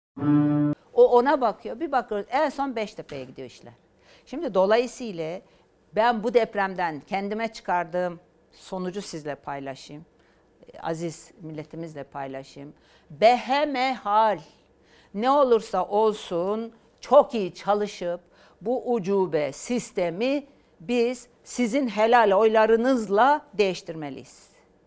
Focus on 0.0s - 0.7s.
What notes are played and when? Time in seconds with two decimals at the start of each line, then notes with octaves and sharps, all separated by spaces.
0.18 D3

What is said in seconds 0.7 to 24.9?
O ona bakıyor. Bir bakıyoruz en son Beştepe'ye gidiyor işler. Şimdi dolayısıyla ben bu depremden kendime çıkardığım sonucu sizle paylaşayım. Aziz milletimizle paylaşayım. Behemehal ne olursa olsun çok iyi çalışıp Bu ucube sistemi biz sizin helal oylarınızla değiştirmeliyiz.